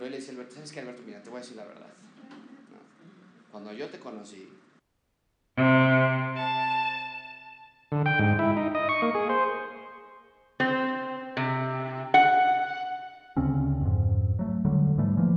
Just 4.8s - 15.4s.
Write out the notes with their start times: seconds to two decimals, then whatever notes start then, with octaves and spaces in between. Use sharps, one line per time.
5.55 C3
6.36 A5
7.92 D3
8.06 G5
8.19 G#2
8.39 E4
8.57 D#4
8.75 D#5
8.89 C#6
9.02 A#3
9.15 G#4
9.29 C5
10.60 C4
11.37 C3
12.14 F#5
13.37 D2 C#3 C4 C#4
13.81 F2 G#2
14.39 F#3 A3
14.65 E1 D3 F#3 G3
14.98 G#2 E3 G3 A3
15.17 E3 F3 A3 A#3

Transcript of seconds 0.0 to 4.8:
él le dice, Alberto, ¿sabes qué, Alberto? Mira, te voy a decir la verdad. Cuando yo te conocí,